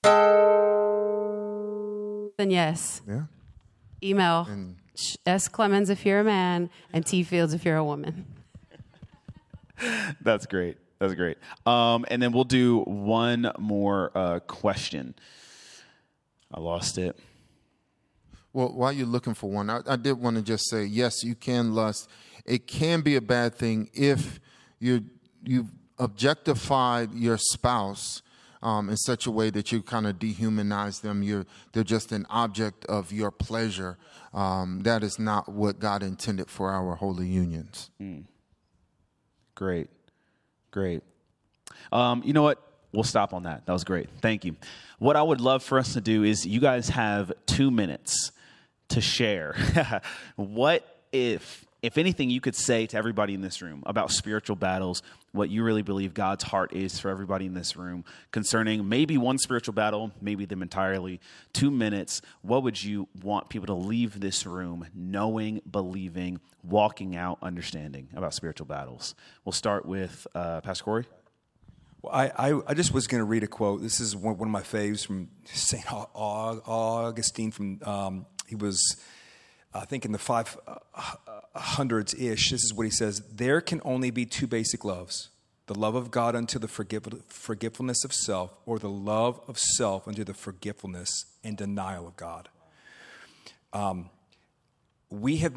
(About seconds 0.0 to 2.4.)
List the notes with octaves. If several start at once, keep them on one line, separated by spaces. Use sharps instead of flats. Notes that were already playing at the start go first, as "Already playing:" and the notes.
G#3 A4 G5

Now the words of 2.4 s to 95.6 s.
and yes. Yeah. Email and, S. Clemens if you're a man, and T. Fields if you're a woman. That's great. That's great. Um, and then we'll do one more uh, question. I lost it. Well, while you're looking for one, I, I did want to just say yes, you can lust. It can be a bad thing if you you've objectified your spouse um, in such a way that you kind of dehumanize them. You're they're just an object of your pleasure. Um, that is not what God intended for our holy unions. Mm. Great, great. Um, you know what? We'll stop on that. That was great. Thank you. What I would love for us to do is you guys have two minutes to share. what if if anything, you could say to everybody in this room about spiritual battles, what you really believe God's heart is for everybody in this room concerning maybe one spiritual battle, maybe them entirely. Two minutes. What would you want people to leave this room knowing, believing, walking out, understanding about spiritual battles? We'll start with uh, Pastor Corey. Well, I, I, I, just was going to read a quote. This is one, one of my faves from St. Augustine. From um, He was I think in the 500s ish, this is what he says there can only be two basic loves the love of God unto the forgetfulness of self, or the love of self unto the forgetfulness and denial of God. Um, we have